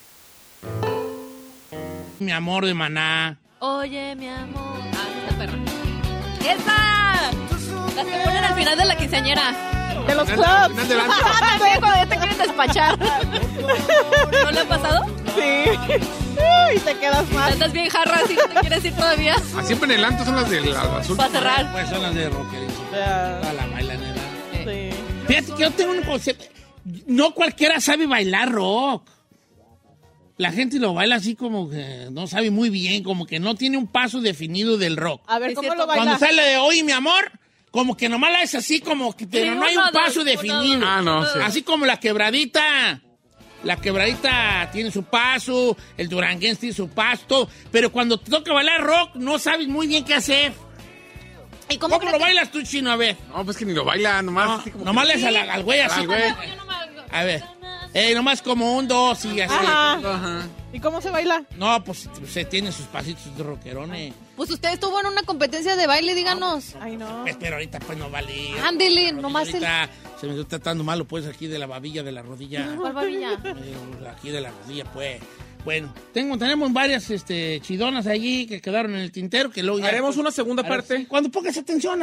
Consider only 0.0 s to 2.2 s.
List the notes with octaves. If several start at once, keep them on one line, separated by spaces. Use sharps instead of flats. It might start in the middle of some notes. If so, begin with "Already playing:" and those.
F#2 A2 E3
C4 A4 B4
F2 D#3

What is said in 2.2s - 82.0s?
mi amor de maná. Oye, mi amor. Ah, esta perra. ¡Esa! Las que ponen al final de la quinceañera. De los clubs. Ah, también cuando ya te quieren despachar. ¿No le ha pasado? Sí. y te quedas mal. Andas bien jarra si no te quieres ir todavía. Ah, siempre en el antro son las del azul. Para cerrar. Pues son las de rockerito. Toda la bailan, ¿verdad? Sí. Fíjate que yo tengo un concepto. No cualquiera sabe bailar rock. La gente lo baila así como que no sabe muy bien, como que no tiene un paso definido del rock. A ver, ¿cómo lo Cuando bailas? sale de hoy, mi amor, como que nomás la es así como que, pero no hay un paso definido. Ah, no, sí. Así como la quebradita. La quebradita tiene su paso, el duranguense tiene su paso, todo. Pero cuando te toca bailar rock, no sabes muy bien qué hacer. ¿Y cómo, ¿Cómo, cree lo que- bailas tú, chino? A ver. No, pues que ni lo baila, nomás. No, así como nomás que- le al, al güey así. Al güey. Yo no me- A ver. Eh, nomás como un dos y así. Ajá. Ajá. ¿Y cómo se baila? No, pues se tiene sus pasitos de rockerones. Pues usted estuvo en una competencia de baile, díganos. Ay, no. Pues, pero ahorita pues no vale. Ándele, nomás el- ahorita se me está tratando malo pues aquí de la babilla de la rodilla. ¿Cuál babilla? Eh, aquí de la rodilla pues. Bueno, tengo, tenemos varias este, chidonas allí que quedaron en el tintero que luego ya- Haremos una segunda parte. sí, Cuando pongas atención.